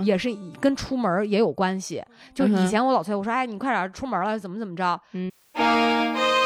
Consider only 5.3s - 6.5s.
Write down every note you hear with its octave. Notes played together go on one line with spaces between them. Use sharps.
A#3 D#4 A#4 F5 G#5
C5 D#5